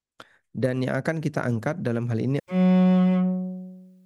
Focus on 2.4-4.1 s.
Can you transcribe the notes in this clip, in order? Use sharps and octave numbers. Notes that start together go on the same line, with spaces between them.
F#3